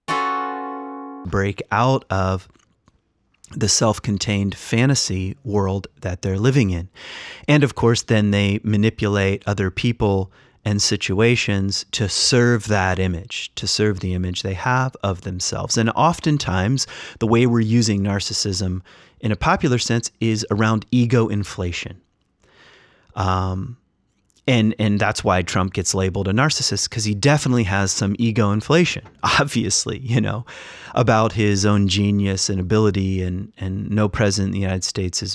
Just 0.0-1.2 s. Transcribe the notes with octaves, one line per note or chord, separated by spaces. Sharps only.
C#4 F4 F#4 A4 B4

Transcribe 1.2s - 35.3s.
break out of the self-contained fantasy world that they're living in. And of course, then they manipulate other people and situations to serve that image, to serve the image they have of themselves. And oftentimes, the way we're using narcissism in a popular sense is around ego inflation. Um, and and that's why Trump gets labeled a narcissist because he definitely has some ego inflation, obviously, you know, about his own genius and ability, and and no president in the United States has